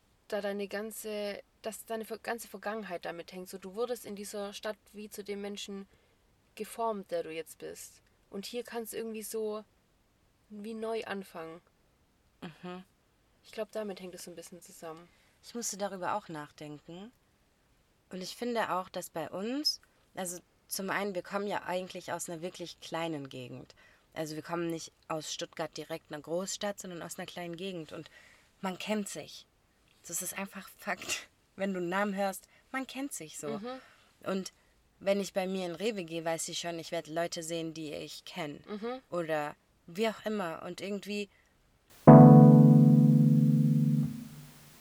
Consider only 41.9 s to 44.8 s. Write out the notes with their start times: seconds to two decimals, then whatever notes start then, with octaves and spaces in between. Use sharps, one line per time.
42.07 D3 E3 A3 B3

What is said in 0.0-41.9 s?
da deine ganze, dass deine ganze Vergangenheit damit hängt. So, du wurdest in dieser Stadt wie zu dem Menschen geformt, der du jetzt bist. Und hier kannst du irgendwie so wie neu anfangen. Ich glaube, damit hängt es so ein bisschen zusammen. Ich musste darüber auch nachdenken. Und ich finde auch, dass bei uns, also zum einen, wir kommen ja eigentlich aus einer wirklich kleinen Gegend. Also wir kommen nicht aus Stuttgart direkt einer Großstadt, sondern aus einer kleinen Gegend. Und man kennt sich. Das ist einfach Fakt. Wenn du einen Namen hörst, man kennt sich so. Und wenn ich bei mir in Rewe gehe, weiß ich schon, ich werde Leute sehen, die ich kenne. Oder wie auch immer. Und irgendwie